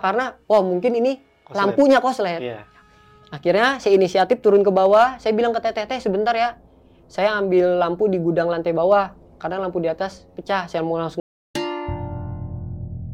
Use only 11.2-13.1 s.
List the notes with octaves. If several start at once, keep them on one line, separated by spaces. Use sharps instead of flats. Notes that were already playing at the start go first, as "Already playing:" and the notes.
D4 F4 A#5
E1 F#2 A#2